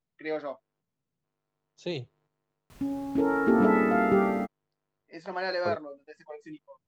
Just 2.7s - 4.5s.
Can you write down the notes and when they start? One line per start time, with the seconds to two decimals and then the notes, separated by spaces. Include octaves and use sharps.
2.81 C#4
3.15 C#4 E4 A4 A#4
3.47 A#3 C4 E4 F4 G4 A4
3.60 G3 D4 G#4 A4 E5
3.91 F5
4.12 G3 G4